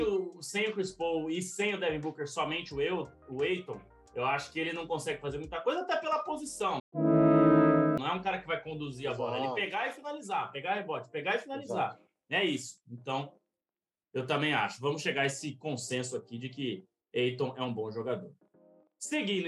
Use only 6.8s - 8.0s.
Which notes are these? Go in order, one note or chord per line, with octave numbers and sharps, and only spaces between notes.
D#3 E3 A3 C#4 D#4 E4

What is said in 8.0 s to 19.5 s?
Não é um cara que vai conduzir a bola. Ele pegar e finalizar, pegar rebote, pegar e finalizar. Exato. É isso. Então, eu também acho. Vamos chegar a esse consenso aqui de que Eiton é um bom jogador. Seguindo,